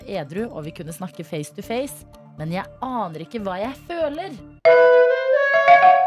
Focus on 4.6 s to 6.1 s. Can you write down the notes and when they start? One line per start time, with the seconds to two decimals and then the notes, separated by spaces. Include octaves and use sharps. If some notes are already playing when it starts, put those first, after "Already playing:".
4.65 B4 E5
5.09 C5
5.32 D5
5.36 C#5
5.54 E5
5.68 F5
5.83 F#5